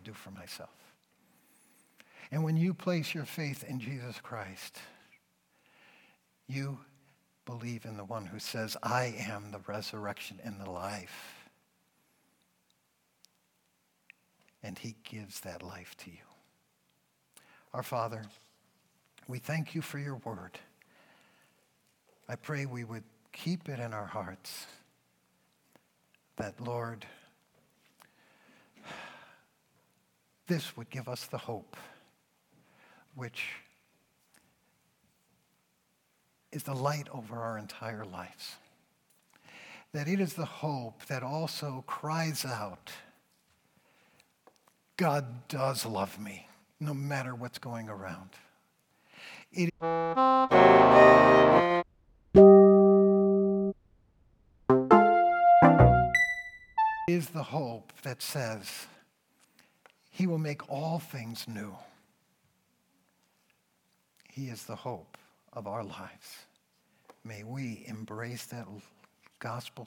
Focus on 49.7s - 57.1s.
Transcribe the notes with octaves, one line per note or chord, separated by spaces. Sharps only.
E3
C4
D#2 C3 D#3 F#3
D#5
F3
G3 G4 D#5
C3
G#3 F4 A4 F5
E3 C4 D4
C2 B2 F#3
B6
A5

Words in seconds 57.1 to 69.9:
is the hope that says, He will make all things new. He is the hope of our lives. May we embrace that gospel